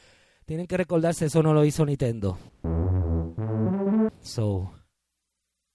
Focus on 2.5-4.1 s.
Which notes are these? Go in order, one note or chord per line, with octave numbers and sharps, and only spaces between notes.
E2
F#2
E2
A2
F#3
G3
G3
A3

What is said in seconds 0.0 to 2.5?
tienen que recordarse eso no lo hizo Nintendo.